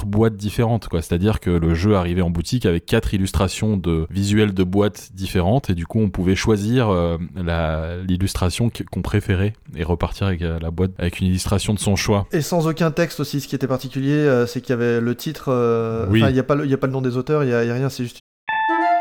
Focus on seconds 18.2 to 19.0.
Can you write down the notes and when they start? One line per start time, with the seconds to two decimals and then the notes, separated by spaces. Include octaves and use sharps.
18.49 A5
18.69 E4
18.81 F5